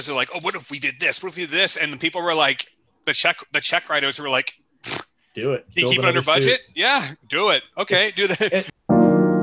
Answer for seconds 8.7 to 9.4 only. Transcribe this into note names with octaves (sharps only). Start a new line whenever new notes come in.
D#3 F#3 A#3 D4 F4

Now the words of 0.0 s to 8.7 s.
So like, oh, what if we did this? What if we did this? And the people were like, the check, the check writers were like, Do it. you Build keep it under another suit. budget? Yeah, do it. Okay, do that.